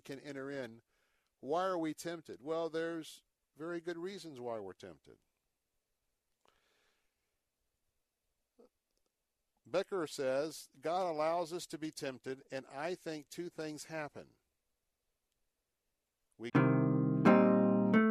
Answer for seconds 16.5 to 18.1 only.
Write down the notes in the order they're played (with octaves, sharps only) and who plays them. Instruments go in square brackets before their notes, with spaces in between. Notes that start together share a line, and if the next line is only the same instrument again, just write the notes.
[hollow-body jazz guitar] C2 C3 D#3
A#2 G3 C4 D#4
A3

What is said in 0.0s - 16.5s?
can enter in? Why are we tempted? Well, there's very good reasons why we're tempted. Bekker says God allows us to be tempted, and I think two things happen. We